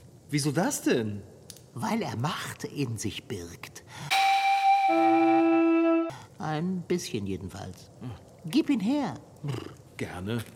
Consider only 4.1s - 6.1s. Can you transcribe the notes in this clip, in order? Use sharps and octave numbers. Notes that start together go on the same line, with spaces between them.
G5
E4